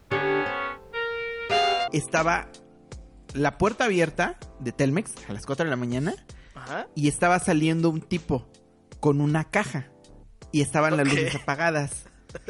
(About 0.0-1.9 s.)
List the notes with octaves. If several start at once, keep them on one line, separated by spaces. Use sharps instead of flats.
D3 B3 C#4 D4 G4
C5
A#4
B2 G4 G#4 F5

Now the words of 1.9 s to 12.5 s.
estaba la puerta abierta de Telmex a las 4 de la mañana Ajá. y estaba saliendo un tipo con una caja y estaban las luces apagadas.